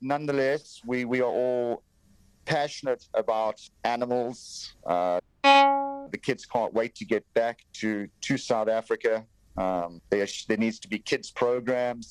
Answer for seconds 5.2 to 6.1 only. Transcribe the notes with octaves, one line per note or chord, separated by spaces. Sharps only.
C#4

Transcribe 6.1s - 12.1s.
the kids can't wait to get back to, to South Africa. Um, there, there needs to be kids programs